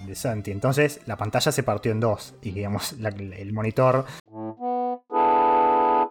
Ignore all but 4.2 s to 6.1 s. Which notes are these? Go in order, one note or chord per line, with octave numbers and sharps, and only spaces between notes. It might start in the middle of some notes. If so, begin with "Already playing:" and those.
A2
B3
B3 D4 E4 G#4 A4 B4